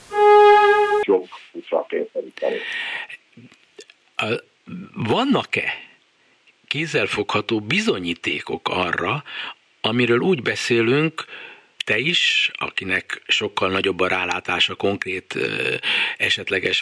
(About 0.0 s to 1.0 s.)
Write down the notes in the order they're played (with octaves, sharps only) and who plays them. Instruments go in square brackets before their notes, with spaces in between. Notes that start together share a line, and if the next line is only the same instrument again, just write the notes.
[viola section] G#4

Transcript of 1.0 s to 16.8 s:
jobb útra kényszeríteni. Vannak-e kézzelfogható bizonyítékok arra, amiről úgy beszélünk, te is, akinek sokkal nagyobb a rálátása konkrét esetleges